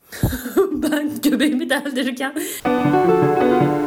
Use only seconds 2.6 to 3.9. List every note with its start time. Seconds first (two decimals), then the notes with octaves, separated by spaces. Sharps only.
2.65 B3 D4
2.80 D3 D4
2.93 F#4
3.03 F3
3.09 A4
3.22 D3 G#4
3.36 B3 F#4
3.51 F4
3.60 D3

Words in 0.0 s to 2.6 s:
ben göbeğimi deldirirken